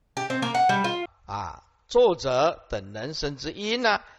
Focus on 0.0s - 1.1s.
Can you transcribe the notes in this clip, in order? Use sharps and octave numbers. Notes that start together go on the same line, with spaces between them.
G4
C4
A#3
F#5
G3
F4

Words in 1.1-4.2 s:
啊，作者等人生之因呢？